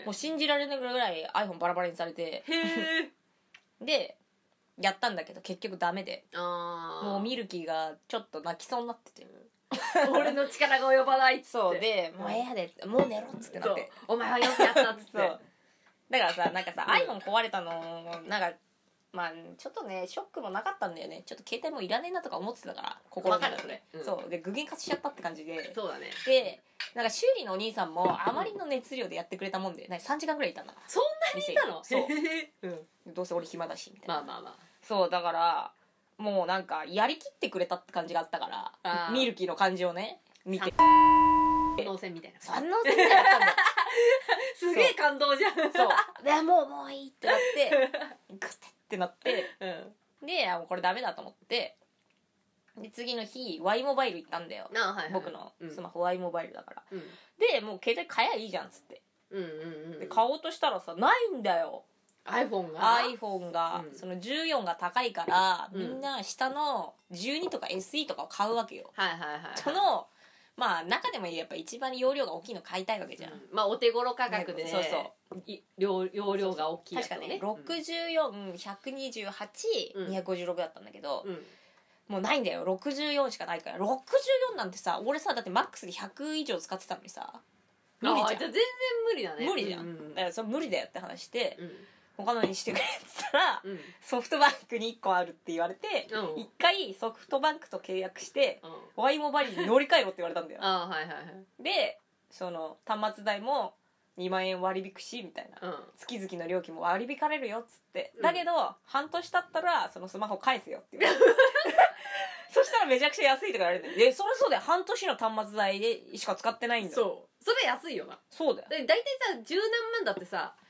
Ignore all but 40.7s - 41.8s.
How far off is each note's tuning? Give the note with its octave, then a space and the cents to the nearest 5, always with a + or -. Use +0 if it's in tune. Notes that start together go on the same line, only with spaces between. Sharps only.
D#4 -5 E5 +0 B5 +0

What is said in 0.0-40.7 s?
もう信じられないぐらい iPhone バラバラにされて。へえ。でやったんだけど結局ダメで。もうミルキーがちょっと泣きそうになってて。俺の力が及ばないっつって。そうで「もうええやで」もう寝ろ」っつってなそうって。お前はよくやったっつって。そう。だからさなんかさ、うん iPhone 壊れたのなんか まあちょっとねショックもなかったんだよね。ちょっと携帯もいらねえなとか思ってたから心の中でれ。うん。そう。で具現化しちゃったって感じで。そうだね。で なんか修理のお兄さんもあまりの熱量でやってくれたもんでなんか3時間ぐらいいたんだ。そんなにいたの？そう。うん。どうせ俺暇だしみたいな、まあまあまあ。そうだからもうなんかやりきってくれたって感じがあったかあらー。ミルキーの感じをね見て。